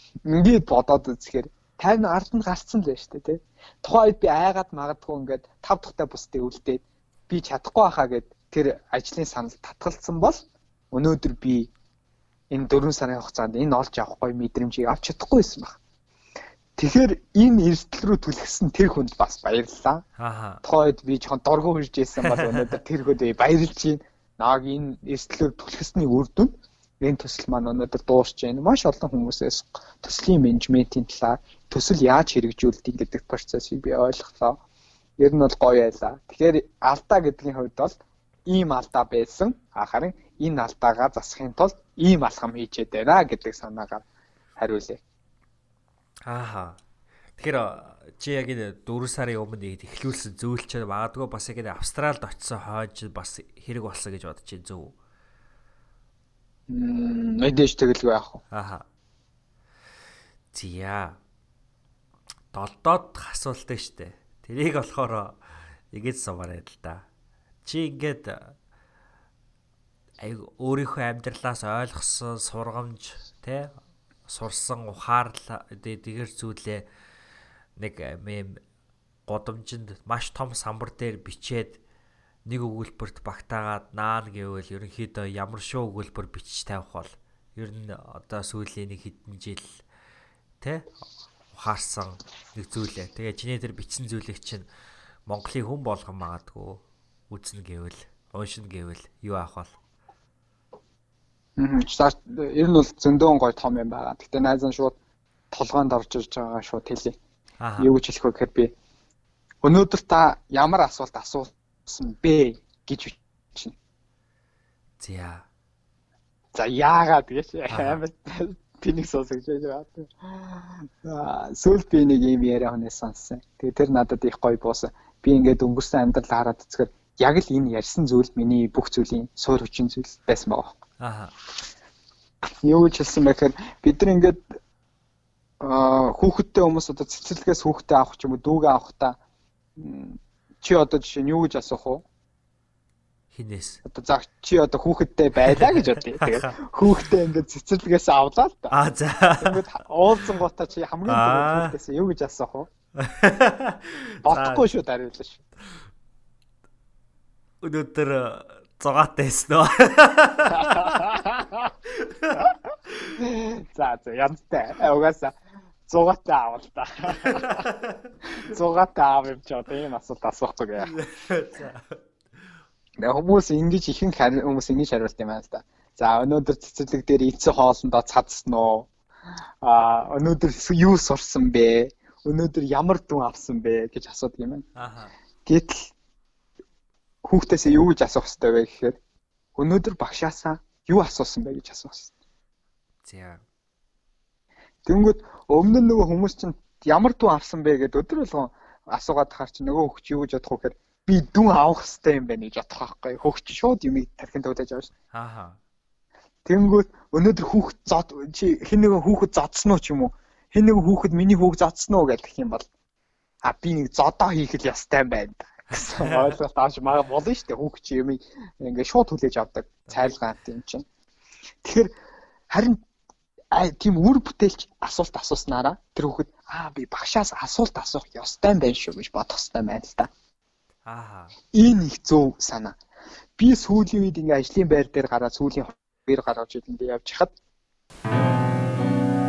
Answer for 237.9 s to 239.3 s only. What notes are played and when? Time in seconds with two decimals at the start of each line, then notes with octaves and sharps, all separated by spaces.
238.04 A2
238.11 E2 B2 D3 F#3 C4
238.77 F#2 F#3 B3 D4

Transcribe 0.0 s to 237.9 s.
Ингээд бодоод үзэхээр тань ард нь гарцсан л байна шүү дээ тий. Тухайн үед би айгаад магадгүй ингээд тав дахьтай бусдыг үлдээд би чадахгүй хаа гэд тэр ажлын санал татгалцсан бол өнөөдөр би энэ 4 сарын хугацаанд энэ олж авахгүй мэдрэмжийг авч чадахгүй байсан баг. Тэгэхээр энэ эрсдэл рүү түлхсэн тэр хүнд бас баярлалаа. Аа. Тухайд би жоохон доргоо хурж ийсэн бол өнөөдөр тэр хүнд баярлж байна. Нааг энэ эрсдлээр түлхэсний үр дүн энэ төсөл маань өнөөдөр дуусч байна. Маш олон хүмүүсээс төслийн менежментийн талаар төсөл яаж хэрэгжүүлдэг гэдэг процессыг би ойлголоо. Ер нь бол гоё байлаа. Тэгэхээр алдаа гэдгийн хувьд бол ийм алдаа байсан. Харин энэ алдаагаа засахын тулд ийм алхам хийчихэд байна гэдэг санаагаар хариулъя. Ааха. Тэгэхээр чи яг энэ 4 сарын өмнө ийд эхлүүлсэн зөвлөлчөд магадгүй бас яг энэ Австралид очисон хойж бас хэрэг болсон гэж бодож чинь зөв. Мм мэдээж тэгэлгүй яах вэ? Ааха. Зя. Долдоод асуултаа штэ. Тэрийг болохоор ингэж сумаар л да чи ингээд ай өөрийнхөө амьдралаас ойлгосон сургамж те сурсан ухаарлаа тэгэр зүйлээ нэг мэм годомжинд маш том самбар дээр бичээд нэг өгүүлбэрт багтаагаад наан гэвэл ерөнхийдөө ямар шоу өгүүлбэр бичиж тавих бол ер нь одоо сүүлийн нэг хэдэн жил тэ ухаарсан нэг зүйлээ. Тэгээ чиний тэр бичсэн зүйлийг чинь Монголын хүн болгон магадгүй үзнэ гэвэл уншина гэвэл юу авах вэ? За ер нь бол зөндөөн гой том юм байгаа. Гэтэ найз нь шууд толгоонд орж ирж байгаа шууд хэлье. Юу гэж хэлэх вэ гэхээр би өнөөдөр та ямар асуулт асуусан бэ гэж бичнэ. За. За яагаад гэж амар пиник сонсож байгаа. Аа сүүл би нэг юм яриа хонес сонссон. Тэгээ тэр надад их гоё буусан. Би ингээд өнгөрсөн амьдрал хараад үзэхэд яг л энэ ярьсан зүйл миний бүх зүйлийн суур хүчин зүйл байсан байгаа. Аа. Юу гэж хэлсэн бэ гэхээр бид нар ингээд аа хүүхэдтэй хүмүүс одоо цэцэрлэгээс хүүхдээ авах ч юм уу дүүгээ авахта чи одоо жишээ нь юу гэж асуух вэ? Хинээс. Одоо за чи одоо хүүхэдтэй байлаа гэж бодъё. Тэгээд хүүхдээ ингээд цэцэрлэгээс авлаа л та. Аа за. Ингээд уулзсан гутаа чи хамгийн түрүү хүүхдээс юу гэж асуух вэ? Бодохгүй шүү дариулаа шүү өнөөдөр зугаатай эснэ. За за янзтай. Угаасаа зугаатай аавал та. Зугаатай аав юм чи одоо ийм асуулт асуухгүй яа. За. Хүмүүс ингэж ихэнх хүмүүс ингэж хариулт юм байна л да. За өнөөдөр цэцэрлэг дээр эцэг хоолндоо цадсан уу? А өнөөдөр юу сурсан бэ? Өнөөдөр ямар дүн авсан бэ гэж асуудаг юм байна. Аха. Гэтэл хүүхдээсээ юу гэж асуух хэрэгтэй вэ гэхээр өнөөдөр багшаасаа юу асуусан бэ гэж асуух хэрэгтэй. За. Тэнгүүд өмнө нь нөгөө хүмүүс чинь ямар дүү авсан бэ гэдээ өдөр болгон асуугаад тахаар чи нөгөө хөгч юу гэж бодох вэ гэхээр би дүү авах хэрэгтэй юм байна гэж бодох байхгүй. Хөгч шууд юм тархин төвдөж авах шин. Аа. Тэнгүүд өнөөдөр хүүхд зод чи хэн нэгэн хүүхд зодсон уу ч юм уу? Хэн нэгэн хүүхд миний хүүхд зодсон уу гэдэг юм бол а би нэг зодоо хийх л ёстой юм байна гэсэн ойлголт авч мага болно шүү дээ. Хүүхд чи юм ингээ шууд хүлээж авдаг цайлгаант юм чинь. Тэгэхээр харин тийм үр бүтээлч асуулт асууснараа тэр хүүхэд аа би багшаас асуулт асуух ёстой байна шүү гэж бодох ёстой байна л да. Аа. Энэ их зөв санаа. Би сүүлийн үед ингээ ажлын байр дээр гараад сүүлийн хоёр гараад жилэндээ явж хахад